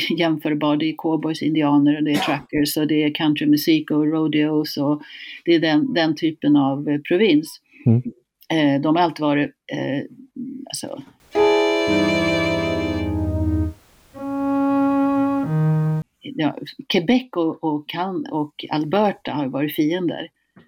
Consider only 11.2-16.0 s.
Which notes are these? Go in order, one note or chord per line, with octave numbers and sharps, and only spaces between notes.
E4 G#4 C5 D5 A5
E2 G2 D#4
C#4
D#3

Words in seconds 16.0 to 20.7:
ja, Quebec och, och, Can och Alberta har varit fiender.